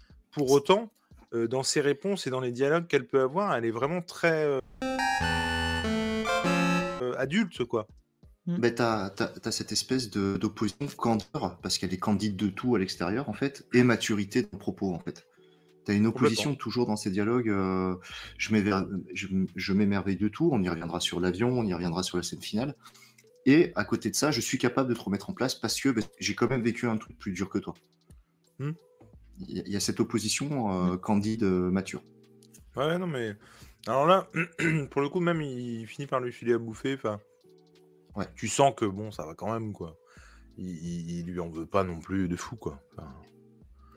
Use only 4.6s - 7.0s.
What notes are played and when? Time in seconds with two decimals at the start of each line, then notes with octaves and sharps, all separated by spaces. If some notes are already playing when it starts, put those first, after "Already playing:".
4.82 C4
4.99 G5 G#5 A#5
5.20 E2 A5 F#6
5.84 A3
6.25 C5 F5 D6
6.44 F3 C#4 E6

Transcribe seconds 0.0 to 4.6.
Pour autant, dans ses réponses et dans les dialogues qu'elle peut avoir, elle est vraiment très